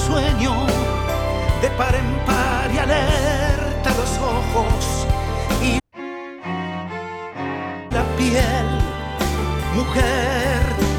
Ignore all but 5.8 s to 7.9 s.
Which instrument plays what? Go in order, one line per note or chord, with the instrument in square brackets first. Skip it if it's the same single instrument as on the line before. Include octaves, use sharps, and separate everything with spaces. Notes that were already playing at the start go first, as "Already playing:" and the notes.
[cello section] C#4 F4
F#2 F3 D#4 F#4
F4 A4
F#2 C#3 F3 D#4 F#4